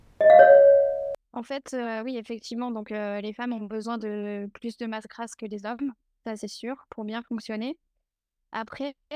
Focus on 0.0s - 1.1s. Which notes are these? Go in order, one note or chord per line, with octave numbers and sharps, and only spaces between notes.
D#5
F5
C#5